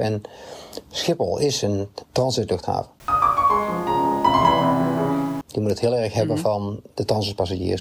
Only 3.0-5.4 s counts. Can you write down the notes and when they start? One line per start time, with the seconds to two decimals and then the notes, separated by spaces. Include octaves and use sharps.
3.08 D#6
3.22 D6
3.37 C#6
3.50 G#3 C6
3.68 F3
3.87 C#3 A#5
4.05 G#3
4.24 C3 B5
4.34 C6
4.42 E3 B5
4.61 C3
4.80 E3
4.97 C#3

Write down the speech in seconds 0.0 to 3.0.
En Schiphol is een transitluchthaven.